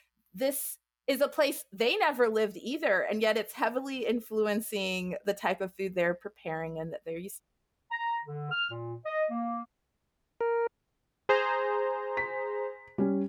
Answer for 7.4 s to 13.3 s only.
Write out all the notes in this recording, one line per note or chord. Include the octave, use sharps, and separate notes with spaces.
A#5
D3
F6
A#2
D#5
A#3
A#4
G#4 C5 A#5
B6
G3 C#4